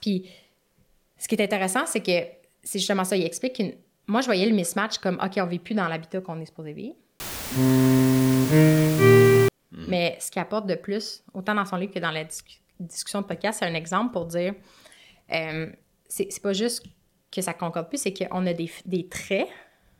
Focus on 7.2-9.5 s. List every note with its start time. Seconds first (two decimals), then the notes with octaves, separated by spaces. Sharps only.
7.53 C3
8.48 D#3
8.98 A#2 G4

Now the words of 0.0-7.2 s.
Puis, ce qui est intéressant, c'est que c'est justement ça. Il explique qu'une. Moi, je voyais le mismatch comme, OK, on vit plus dans l'habitat qu'on est supposé vivre.